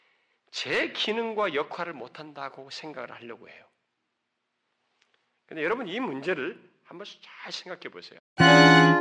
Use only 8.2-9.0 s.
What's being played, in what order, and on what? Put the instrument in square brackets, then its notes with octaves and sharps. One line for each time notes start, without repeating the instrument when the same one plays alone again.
[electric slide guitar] E3 C#4 [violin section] D4 G#4 F#6 [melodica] F4 [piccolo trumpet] F#5